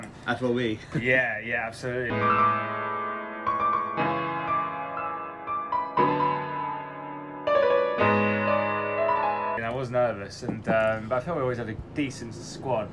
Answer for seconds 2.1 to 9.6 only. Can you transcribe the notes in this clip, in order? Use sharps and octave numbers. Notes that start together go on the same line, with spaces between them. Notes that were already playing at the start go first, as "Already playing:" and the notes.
Already playing: A2 G#3 B3
D6
E6
D6
C#6
D6
C#6
F#2 C#3 E3
D6
E6
D6
B5
F#2 D3 F#3 B3 B5
A5
B5
D5
C#5
B4
C#5
G#2 G#3 B3
D5
E5
B5
A5
G#5